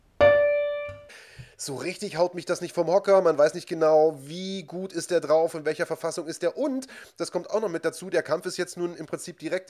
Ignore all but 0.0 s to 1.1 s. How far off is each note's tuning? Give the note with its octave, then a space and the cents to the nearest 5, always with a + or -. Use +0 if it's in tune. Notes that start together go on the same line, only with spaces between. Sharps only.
D5 -15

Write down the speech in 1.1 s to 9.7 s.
So richtig haut mich das nicht vom Hocker. Man weiß nicht genau, wie gut ist der drauf, in welcher Verfassung ist der. Und, das kommt auch noch mit dazu, der Kampf ist jetzt nun im Prinzip direkt